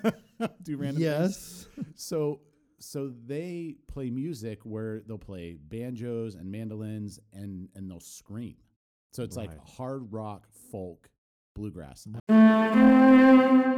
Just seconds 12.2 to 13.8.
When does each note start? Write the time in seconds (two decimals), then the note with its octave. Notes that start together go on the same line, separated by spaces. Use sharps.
12.30 A3
12.77 C4